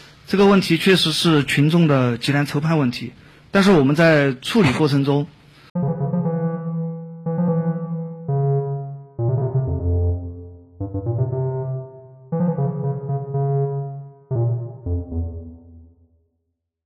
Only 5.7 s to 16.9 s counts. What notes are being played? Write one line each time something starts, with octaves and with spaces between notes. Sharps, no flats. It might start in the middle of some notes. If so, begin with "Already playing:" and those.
F3
C#3
E3
C#3
F3
E3
E3
F3
E3
C#3
A#2
C3
C#3
C3
C3
F2
F2
G2
G2
A#2
C3
C3
E3
F3
E3
C#3
C#3
C#3
C#3
C3
A#2
F2
E2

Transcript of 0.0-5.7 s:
这个问题确实是群众的急难筹判问题，但是我们在处理过程中，